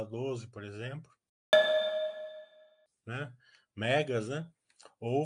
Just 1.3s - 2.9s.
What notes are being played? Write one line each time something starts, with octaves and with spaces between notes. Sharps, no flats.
D#5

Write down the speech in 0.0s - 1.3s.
12, por exemplo,